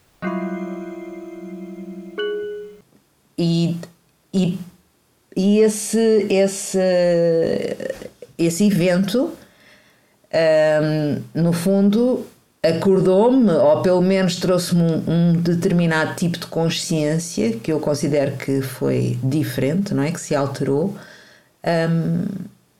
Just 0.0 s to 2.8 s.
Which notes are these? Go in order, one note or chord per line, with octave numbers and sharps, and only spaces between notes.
F#3 G3 E4 F4 D#5 C7
G#4 F#6 F#7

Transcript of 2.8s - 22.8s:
e, e, e esse, esse esse evento, um, no fundo, acordou-me, ou pelo menos trouxe-me um, um, determinado tipo de consciência que eu considero que foi diferente, não é? Que se alterou um,